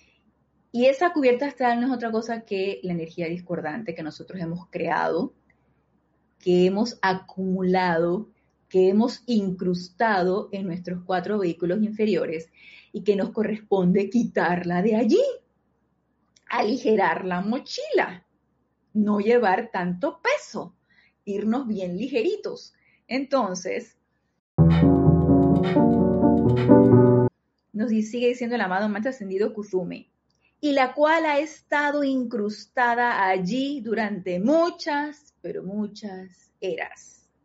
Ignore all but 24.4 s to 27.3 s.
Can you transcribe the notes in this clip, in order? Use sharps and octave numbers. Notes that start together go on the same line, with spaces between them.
E2
C#3 F#3
E2
C#3 F#3
F#3
A#3 D4
F#3
A#3 D4
B2
G3 B3 D4
B2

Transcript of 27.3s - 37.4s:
nos sigue diciendo el amado Maestro Ascendido Kuzume, y la cual ha estado incrustada allí durante muchas, pero muchas eras.